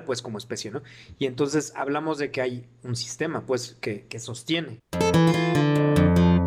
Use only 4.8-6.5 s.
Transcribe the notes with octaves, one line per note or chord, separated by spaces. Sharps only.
F2
A4
E3
F4
E3
D3
F2
F2
F3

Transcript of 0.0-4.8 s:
pues, como especie, ¿no? Y entonces hablamos de que hay un sistema, pues, que, que sostiene